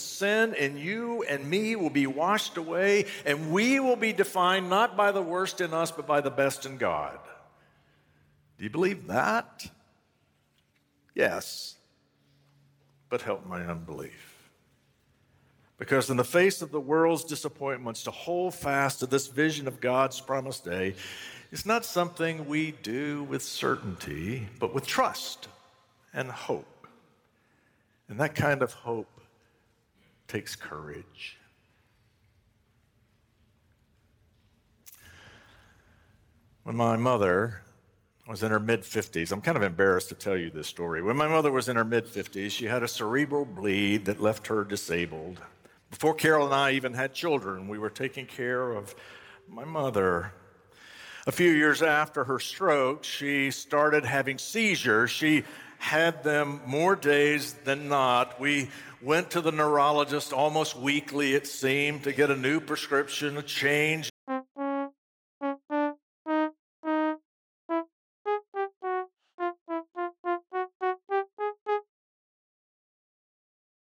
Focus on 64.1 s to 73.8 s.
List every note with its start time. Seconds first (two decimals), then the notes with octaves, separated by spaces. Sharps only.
64.28 C4
64.58 C#4
65.42 C#4
65.71 D4
66.27 D#4
66.85 D#4
67.70 E4
68.26 G#4
68.55 G4
68.83 F#4
69.40 F4
69.69 E4
69.97 F4
70.25 F4
70.53 F#4
70.82 F#4
71.11 G4
71.40 G#4
71.67 G#4